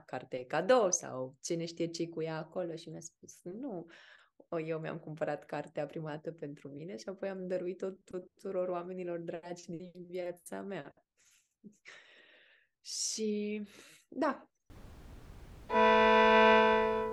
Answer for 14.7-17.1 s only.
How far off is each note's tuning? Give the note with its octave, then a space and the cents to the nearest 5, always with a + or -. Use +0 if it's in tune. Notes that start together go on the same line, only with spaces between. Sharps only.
A3 +0 B4 +0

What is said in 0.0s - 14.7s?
carte e cadou sau cine știe ce cu ea acolo și mi-a spus, nu, eu mi-am cumpărat cartea prima dată pentru mine și apoi am dăruit-o tuturor oamenilor dragi din viața mea. și da,